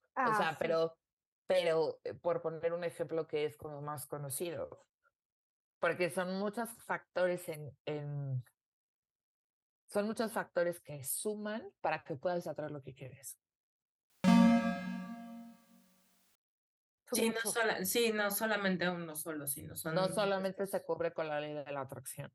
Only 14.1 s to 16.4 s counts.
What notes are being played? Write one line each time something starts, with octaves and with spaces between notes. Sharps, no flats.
F#3 A#3